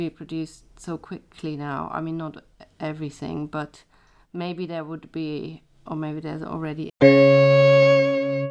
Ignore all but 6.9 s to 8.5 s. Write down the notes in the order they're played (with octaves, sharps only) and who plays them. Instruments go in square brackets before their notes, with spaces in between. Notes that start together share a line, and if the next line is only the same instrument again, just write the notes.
[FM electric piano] C#3 [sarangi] C#5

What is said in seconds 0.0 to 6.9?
be produced so quickly now, I mean, not everything, but maybe there would be, or maybe there already